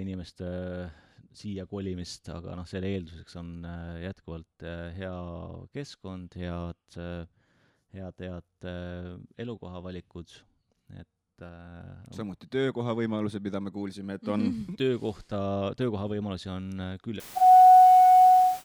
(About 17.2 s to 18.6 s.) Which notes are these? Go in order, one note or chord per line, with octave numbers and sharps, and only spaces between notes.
F#5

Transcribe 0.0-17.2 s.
inimeste äh, siia kolimist, aga noh, selle eelduseks on äh, jätkuvalt äh, hea keskkond, head äh, head, head äh, elukohavalikud, et äh, samuti töökoha võimalused, mida me kuulsime, et on. Töökohta, töökoha võimalusi on äh, küll